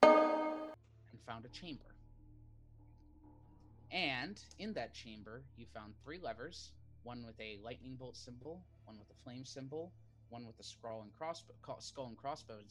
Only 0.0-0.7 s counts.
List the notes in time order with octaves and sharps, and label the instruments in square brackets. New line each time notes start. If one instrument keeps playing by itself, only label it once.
[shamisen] D#4